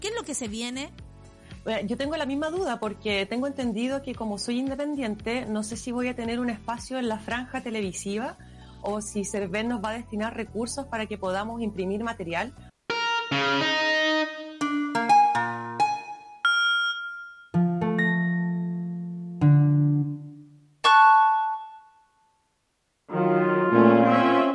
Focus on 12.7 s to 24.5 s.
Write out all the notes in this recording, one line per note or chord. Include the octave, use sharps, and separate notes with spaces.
A#4
C#3
D#4
D4
A#3
G#5
A#2
G#5
F6
F3
A3
A#6
D3
A5 C#6 F#6
D#3 F#3 F4
A#2 A3 C#4
C4 C#4 E5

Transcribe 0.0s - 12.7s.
¿Qué es lo que se viene? Yo tengo la misma duda porque tengo entendido que como soy independiente, no sé si voy a tener un espacio en la franja televisiva o si Cervel nos va a destinar recursos para que podamos imprimir material.